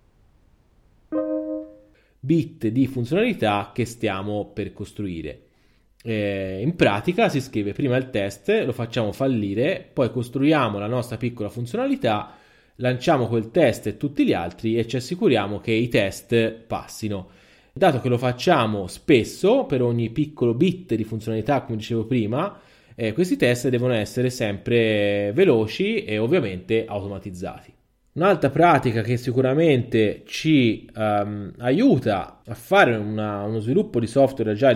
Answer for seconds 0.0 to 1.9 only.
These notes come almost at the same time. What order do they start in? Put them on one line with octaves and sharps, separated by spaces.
D#4 C5 D#5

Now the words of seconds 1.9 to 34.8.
bit di funzionalità che stiamo per costruire. Eh, in pratica si scrive prima il test, lo facciamo fallire, poi costruiamo la nostra piccola funzionalità, lanciamo quel test e tutti gli altri e ci assicuriamo che i test passino. Dato che lo facciamo spesso per ogni piccolo bit di funzionalità, come dicevo prima, eh, questi test devono essere sempre veloci e ovviamente automatizzati. Un'altra pratica che sicuramente ci um, aiuta a fare una, uno sviluppo di software agile